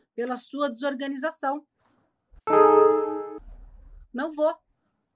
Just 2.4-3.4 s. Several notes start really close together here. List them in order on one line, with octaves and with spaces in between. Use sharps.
A4 D#4 G#4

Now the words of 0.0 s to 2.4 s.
pela sua desorganização.